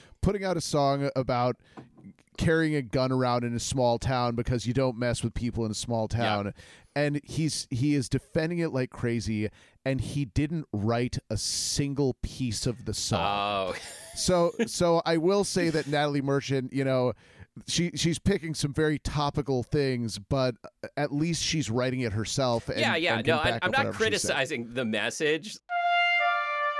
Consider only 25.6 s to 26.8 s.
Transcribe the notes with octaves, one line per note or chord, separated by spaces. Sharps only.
F5
D5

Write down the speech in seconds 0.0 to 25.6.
putting out a song about carrying a gun around in a small town because you don't mess with people in a small town. And he's he is defending it like crazy and he didn't write a single piece of the song Oh, so so I will say that Natalie Merchant, you know, she she's picking some very topical things, but at least she's writing it herself. And, yeah, yeah. No, I, i'm not whatever she said. criticizing the message.